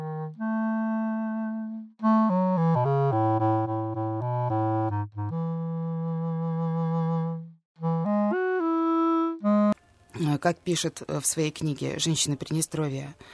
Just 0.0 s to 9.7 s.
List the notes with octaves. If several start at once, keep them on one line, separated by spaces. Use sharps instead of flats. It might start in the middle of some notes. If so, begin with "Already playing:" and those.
Already playing: D#3
A3
A3
F#3
E3
B2
C#3
A2
A2
A2
A2
B2
A2
G#2
G#2
E3
E3
G#3
F#4
E4
G#3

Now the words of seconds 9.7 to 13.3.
как пишет в своей книге «Женщины Приднестровья»